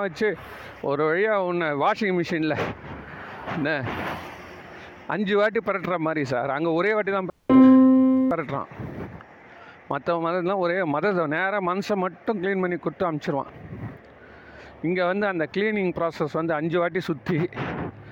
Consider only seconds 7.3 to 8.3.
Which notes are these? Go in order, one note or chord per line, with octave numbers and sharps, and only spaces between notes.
C4